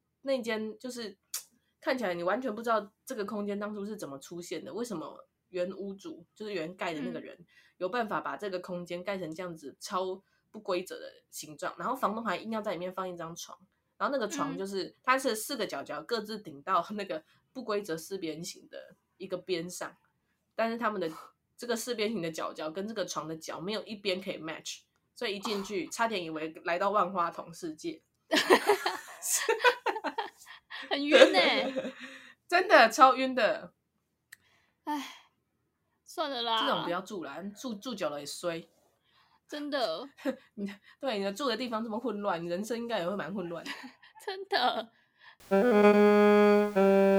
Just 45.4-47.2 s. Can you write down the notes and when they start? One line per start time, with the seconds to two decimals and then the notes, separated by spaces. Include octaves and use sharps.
45.52 G3
45.62 B3
45.72 G#3
45.83 G#3
45.93 G#3
46.76 G3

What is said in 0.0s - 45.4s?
那间就是看起来你完全不知道这个空间当初是怎么出现的，为什么？原屋主就是原盖的那个人，嗯、有办法把这个空间盖成这样子超不规则的形状，然后房东还硬要在里面放一张床，然后那个床就是、嗯、它是四个角角各自顶到 那个不规则四边形的一个边上，但是他们的 这个四边形的角角跟这个床的角没有一边可以 match，所以一进去差点以为来到万花筒世界，很晕呢、欸，真的超晕的，哎。算了啦，这种不要住了，住住久了也衰。真的，你对你的住的地方这么混乱，你人生应该也会蛮混乱。真的。